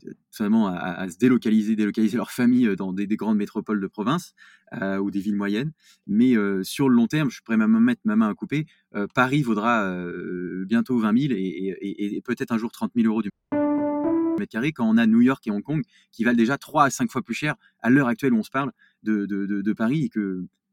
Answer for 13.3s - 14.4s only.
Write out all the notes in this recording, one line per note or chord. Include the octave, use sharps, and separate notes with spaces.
D4
D4
E4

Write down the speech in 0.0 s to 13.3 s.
à, à, se délocaliser, délocaliser leur famille dans des, des grandes métropoles de province euh, ou des villes moyennes. Mais euh, sur le long terme, je pourrais même mettre ma main à couper. Euh, Paris vaudra euh, bientôt 20 000 et, peut-être un jour 30 000 euros du